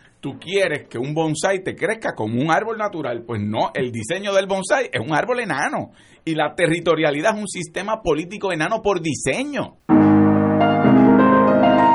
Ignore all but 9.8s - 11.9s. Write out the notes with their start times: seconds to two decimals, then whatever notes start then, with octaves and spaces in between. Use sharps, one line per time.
9.89 G#1 G#2 D#3 G#3
10.36 D#5
10.60 F5
10.83 C2 C3 G#3 G#4
10.95 G#4
11.07 A#4
11.19 C5
11.32 C5
11.47 D#5
11.63 F5
11.78 A#5